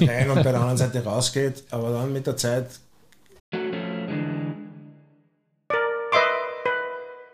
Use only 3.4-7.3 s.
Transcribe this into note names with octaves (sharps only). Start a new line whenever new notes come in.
F#3 A3 C#4 F#4
F3 A3 C#4
D3 E3 G#3
A#4 D5
B4 D#5 E5 C6 D6
B4